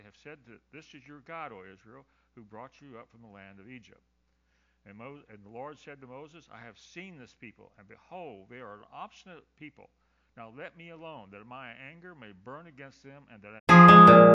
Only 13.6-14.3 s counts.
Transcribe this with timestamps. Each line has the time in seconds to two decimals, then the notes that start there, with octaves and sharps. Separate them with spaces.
13.69 F3 G#4
13.88 G#3
14.07 A#2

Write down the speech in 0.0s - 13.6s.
and have said that this is your God, O Israel, who brought you up from the land of Egypt. And, Mo- and the Lord said to Moses, I have seen this people, and behold, they are an obstinate people. Now let me alone, that my anger may burn against them, and that I